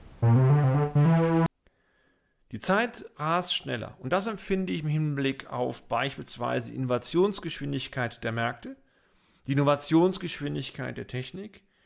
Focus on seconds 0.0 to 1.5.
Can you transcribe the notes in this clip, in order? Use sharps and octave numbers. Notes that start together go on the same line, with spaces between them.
A#2
C3
D3
C3
D3
D3
E3